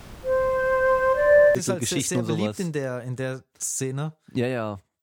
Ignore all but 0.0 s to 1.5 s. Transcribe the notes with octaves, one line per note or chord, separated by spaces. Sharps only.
C5
D5